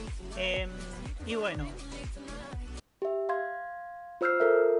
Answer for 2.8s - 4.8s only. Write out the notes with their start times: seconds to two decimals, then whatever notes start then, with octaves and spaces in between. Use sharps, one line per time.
3.02 G4 E5
3.29 F5 C6 G#6
4.21 F4 C5 E6 F6 G6 C7
4.40 F4 A4 A#4 E5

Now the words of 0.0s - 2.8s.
Em, y bueno.